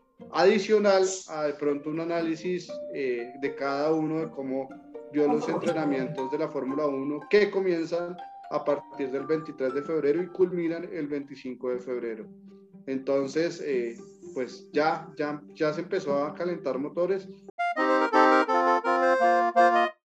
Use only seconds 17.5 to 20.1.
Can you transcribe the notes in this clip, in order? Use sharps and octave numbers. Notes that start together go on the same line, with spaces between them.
F5
C4 D#4 G4 D#5
C5
A#4
C4 D#4 G4 A4
A#4
C4 A4
F4
A4
C4 F4 A#4
C5
A#3 F4
A#3 F4 C5
D#5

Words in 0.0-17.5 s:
Adicional a de pronto un análisis eh, de cada uno de cómo vio los entrenamientos de la Fórmula 1 que comienzan a partir del 23 de febrero y culminan el 25 de febrero. Entonces, eh, pues ya, ya, ya se empezó a calentar motores.